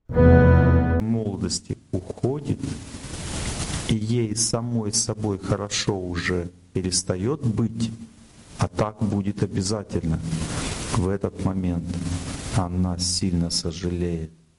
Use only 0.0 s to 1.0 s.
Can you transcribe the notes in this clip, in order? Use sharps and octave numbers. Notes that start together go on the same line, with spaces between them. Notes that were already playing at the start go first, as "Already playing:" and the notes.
F1 E2 B3